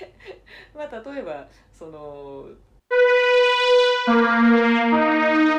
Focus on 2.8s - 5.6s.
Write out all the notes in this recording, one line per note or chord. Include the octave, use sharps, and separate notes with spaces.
B4
A#3
D#4